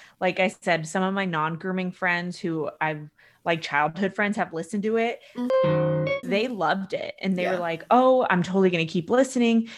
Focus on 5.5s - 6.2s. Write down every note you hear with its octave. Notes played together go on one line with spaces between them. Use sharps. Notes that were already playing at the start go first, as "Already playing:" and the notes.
Already playing: C5
F#2 D#3 F#3
C#5